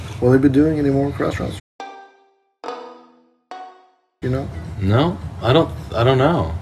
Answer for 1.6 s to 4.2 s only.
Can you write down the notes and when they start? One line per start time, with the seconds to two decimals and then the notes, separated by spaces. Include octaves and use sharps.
1.80 G4
2.64 E3 A3 B3
3.51 F#4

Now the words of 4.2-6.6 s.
You know? No, I don't. I don't know.